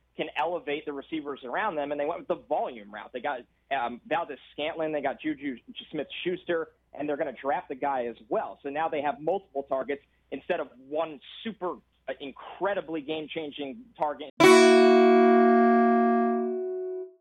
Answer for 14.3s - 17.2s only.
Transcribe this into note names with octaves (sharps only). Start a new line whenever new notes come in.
A#3 E4 F#4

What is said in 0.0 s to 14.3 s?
can elevate the receivers around them, and they went with the volume route. They got um, Valdes Scantling, they got Juju Smith Schuster, and they're going to draft the guy as well. So now they have multiple targets instead of one super incredibly game changing target.